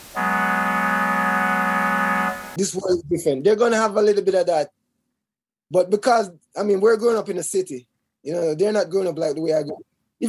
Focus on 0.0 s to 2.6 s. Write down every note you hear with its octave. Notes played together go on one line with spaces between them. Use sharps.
F#3 G#3 B3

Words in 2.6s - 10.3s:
this world is different. They're gonna have a little bit of that, but because I mean we're growing up in the city, you know, they're not growing up like the way I grew. If